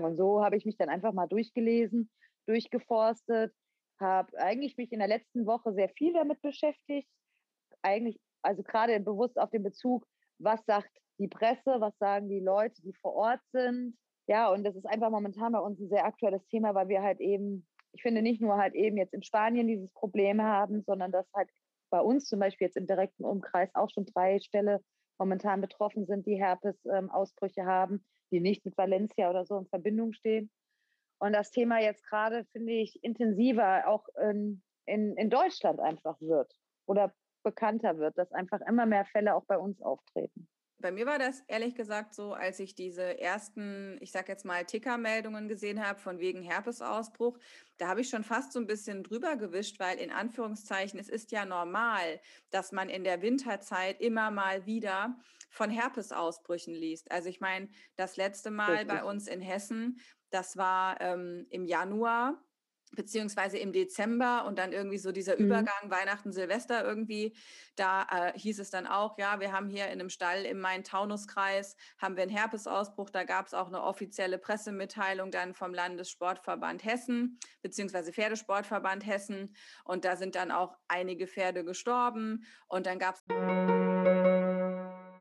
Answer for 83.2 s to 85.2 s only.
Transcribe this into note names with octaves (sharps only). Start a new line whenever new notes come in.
F#3 A#4
C#5
A#4
C#5
C#5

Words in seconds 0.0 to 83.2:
Und so habe ich mich dann einfach mal durchgelesen, durchgeforstet, habe eigentlich mich in der letzten Woche sehr viel damit beschäftigt. Eigentlich, also gerade bewusst auf den Bezug, was sagt die Presse, was sagen die Leute, die vor Ort sind. Ja, und das ist einfach momentan bei uns ein sehr aktuelles Thema, weil wir halt eben, ich finde, nicht nur halt eben jetzt in Spanien dieses Problem haben, sondern dass halt bei uns zum Beispiel jetzt im direkten Umkreis auch schon drei Ställe momentan betroffen sind, die Herpes-Ausbrüche ähm, haben die nicht mit Valencia oder so in Verbindung stehen. Und das Thema jetzt gerade, finde ich, intensiver auch in, in, in Deutschland einfach wird oder bekannter wird, dass einfach immer mehr Fälle auch bei uns auftreten. Bei mir war das ehrlich gesagt so, als ich diese ersten, ich sag jetzt mal, Ticker-Meldungen gesehen habe von wegen Herpesausbruch, da habe ich schon fast so ein bisschen drüber gewischt, weil in Anführungszeichen, es ist ja normal, dass man in der Winterzeit immer mal wieder von Herpesausbrüchen liest. Also ich meine, das letzte Mal Richtig. bei uns in Hessen, das war ähm, im Januar beziehungsweise im Dezember und dann irgendwie so dieser mhm. Übergang Weihnachten, Silvester irgendwie, da äh, hieß es dann auch, ja, wir haben hier in einem Stall im Main-Taunus-Kreis, haben wir einen Herpesausbruch, da gab es auch eine offizielle Pressemitteilung dann vom Landessportverband Hessen, beziehungsweise Pferdesportverband Hessen und da sind dann auch einige Pferde gestorben und dann gab es